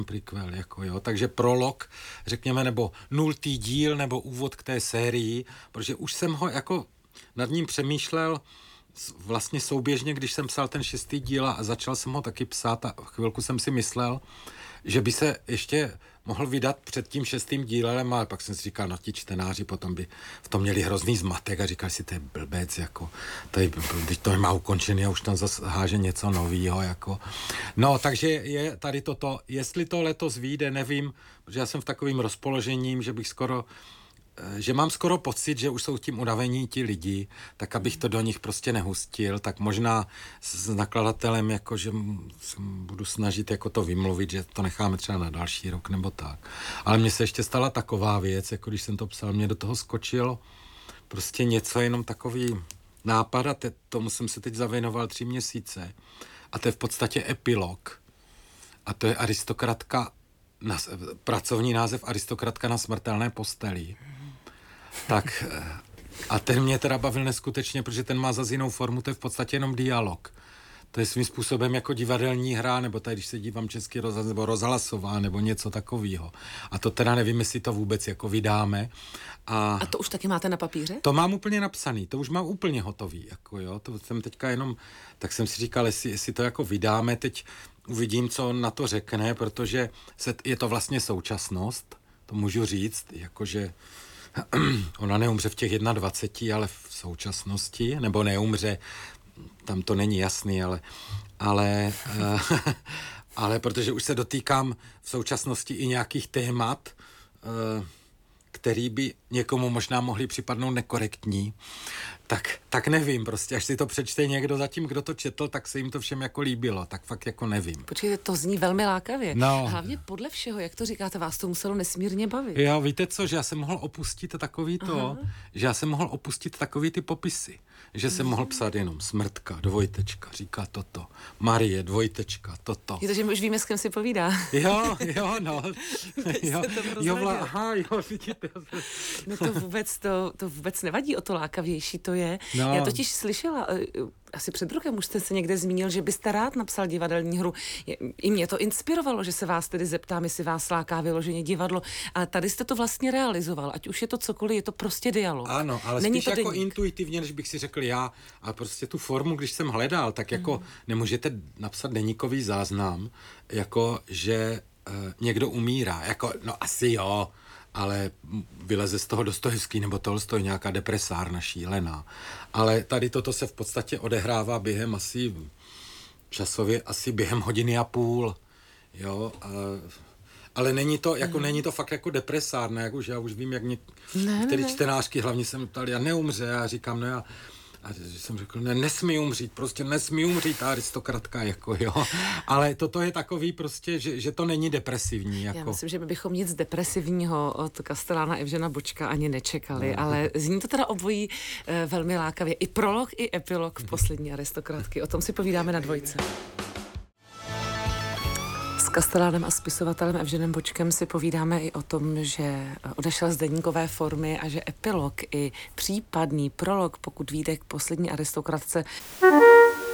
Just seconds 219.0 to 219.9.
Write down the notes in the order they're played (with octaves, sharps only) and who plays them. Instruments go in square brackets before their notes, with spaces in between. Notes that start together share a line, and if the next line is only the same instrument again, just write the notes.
[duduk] F#4
D4
A#4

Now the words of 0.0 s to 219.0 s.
prequel, jako jo. Takže prolog, řekněme, nebo nultý díl, nebo úvod k té sérii, protože už jsem ho jako nad ním přemýšlel vlastně souběžně, když jsem psal ten šestý díl a začal jsem ho taky psát a chvilku jsem si myslel, že by se ještě mohl vydat před tím šestým dílem, ale pak jsem si říkal, no ti čtenáři potom by v tom měli hrozný zmatek a říkal si, to je blbec, jako, tady, teď to má ukončený a už tam zase háže něco novýho, jako. No, takže je tady toto, jestli to letos vyjde, nevím, protože já jsem v takovým rozpoložením, že bych skoro že mám skoro pocit, že už jsou tím unavení ti lidi, tak abych to do nich prostě nehustil, tak možná s nakladatelem, jako že budu snažit jako to vymluvit, že to necháme třeba na další rok nebo tak. Ale mně se ještě stala taková věc, jako když jsem to psal, mě do toho skočilo prostě něco, jenom takový nápad a te, tomu jsem se teď zavěnoval tři měsíce. A to je v podstatě epilog. A to je aristokratka, na, pracovní název aristokratka na smrtelné posteli. Tak eh, a ten mě teda bavil neskutečně, protože ten má zase jinou formu, to je v podstatě jenom dialog. to je svým způsobem jako divadelní hra, nebo tady, když se dívám český rozhlas, nebo rozhlasová, nebo něco takového. A to teda nevím, jestli to vůbec jako vydáme. A, a to už taky máte na papíře? To mám úplně napsaný, to už mám úplně hotový, jako jo, to jsem teďka jenom, tak jsem si říkal, jestli, jestli to jako vydáme, teď uvidím, co on na to řekne, protože se, je to vlastně současnost, to můžu říct, jakože ona neumře v těch 21, ale v současnosti, nebo neumře, tam to není jasný, ale, ale, eh, ale protože už se dotýkám v současnosti i nějakých témat, eh, který by někomu možná mohli připadnout nekorektní, tak, tak nevím prostě, až si to přečte někdo zatím, kdo to četl, tak se jim to všem jako líbilo, tak fakt jako nevím. Počkejte, to zní velmi lákavě. No. Hlavně podle všeho, jak to říkáte, vás to muselo nesmírně bavit. Jo, víte co, že já jsem mohl opustit takový to, Aha. že já jsem mohl opustit takový ty popisy, že jsem mohl psát jenom smrtka, dvojtečka, říká toto, Marie, dvojtečka, toto. Je to, že už víme, s kým si povídá. Jo, jo, no. jo, jo, vla, aha, jo, vidíte. no to vůbec, to, to vůbec nevadí o to lákavější, to je. No. Já totiž slyšela, eh, asi před rokem už jste se někde zmínil, že byste rád napsal divadelní hru. I mě to inspirovalo, že se vás tedy zeptám, jestli vás láká vyloženě divadlo, ale tady jste to vlastně realizoval. Ať už je to cokoliv, je to prostě dialog. Ano, ale Není spíš to jako deník. intuitivně, než bych si řekl já. A prostě tu formu, když jsem hledal, tak jako mm. nemůžete napsat deníkový záznam, jako že uh, někdo umírá. Jako, no asi jo, ale vyleze z toho Dostojevský nebo Tolstoj nějaká depresárna šílená. Ale tady toto se v podstatě odehrává během asi časově asi během hodiny a půl. Jo, a, ale není to, jako, není to fakt jako depresárné, jak už já už vím, jak mě některé čtenářky hlavně se ptali, já neumře, já říkám, no já a jsem řekl, ne, nesmí umřít, prostě nesmí umřít ta aristokratka, jako jo. Ale toto je takový prostě, že, že to není depresivní. Jako. Já myslím, že my bychom nic depresivního od Kastelána Evžena Bočka ani nečekali, no. ale zní to teda obojí e, velmi lákavě. I prolog, i epilog v poslední aristokratky. O tom si povídáme na dvojce. Kastelánem a spisovatelem Evženem Bočkem si povídáme i o tom, že odešel z denníkové formy a že epilog i případný prolog, pokud vyjde k poslední aristokratce,